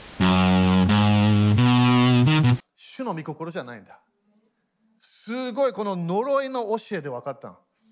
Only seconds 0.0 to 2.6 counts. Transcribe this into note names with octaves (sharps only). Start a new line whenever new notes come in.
F#2
G#2
B2
D#3
B2